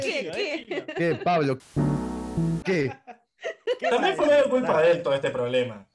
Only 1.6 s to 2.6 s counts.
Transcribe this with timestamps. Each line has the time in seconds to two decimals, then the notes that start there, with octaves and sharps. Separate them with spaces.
1.76 B1 B2 D3 F#3 A3
2.37 E3